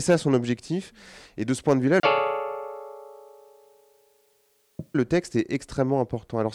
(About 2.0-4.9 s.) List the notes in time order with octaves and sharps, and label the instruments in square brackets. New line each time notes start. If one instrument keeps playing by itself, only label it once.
[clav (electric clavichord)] G#4 A4 C#5 D5 F5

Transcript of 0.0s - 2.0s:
ça son objectif. Et de ce point de vue-là,